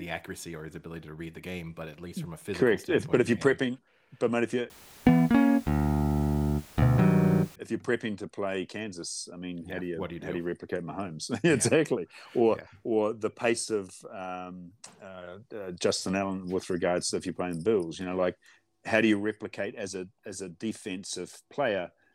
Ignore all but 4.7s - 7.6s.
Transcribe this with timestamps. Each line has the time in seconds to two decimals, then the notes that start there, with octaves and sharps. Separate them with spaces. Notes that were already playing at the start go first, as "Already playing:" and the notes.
5.07 E3 B3
5.31 A#3 C#4
5.67 D2
6.78 D2 B2
6.98 G2 D#3 F#3